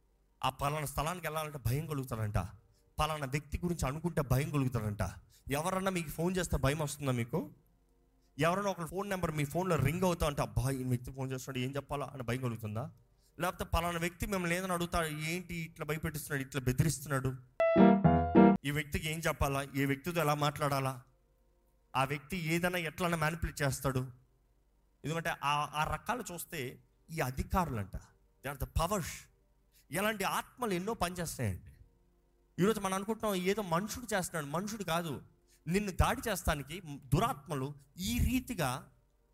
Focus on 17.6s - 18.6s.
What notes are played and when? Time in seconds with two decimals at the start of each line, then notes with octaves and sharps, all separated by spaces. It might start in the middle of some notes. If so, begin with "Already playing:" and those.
Already playing: E5
17.76 E3 G3 A#3
18.04 E2 F5
18.35 E3 G3 A#3